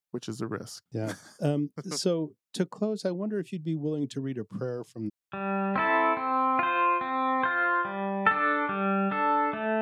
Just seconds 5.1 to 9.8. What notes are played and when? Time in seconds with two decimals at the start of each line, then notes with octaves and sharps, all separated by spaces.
5.33 G3
5.76 C4 E4 A4
6.17 C4
6.59 F4 C5
7.01 C4
7.43 F4 C5
7.85 G3
8.26 D4 A4
8.69 G3
9.11 D4 A4
9.53 A3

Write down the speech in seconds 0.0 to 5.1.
Which is a risk. Yeah. Um, so to close, I wonder if you'd be willing to read a prayer from